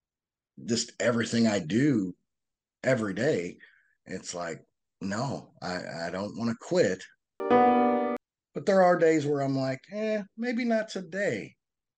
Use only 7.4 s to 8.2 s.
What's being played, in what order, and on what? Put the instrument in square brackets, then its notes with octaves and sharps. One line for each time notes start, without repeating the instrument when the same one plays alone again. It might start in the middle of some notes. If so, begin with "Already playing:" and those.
Already playing: [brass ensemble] A#3 D4 G4 A#4 D5
[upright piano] B3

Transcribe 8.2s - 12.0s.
But there are days where I'm like, eh, maybe not today.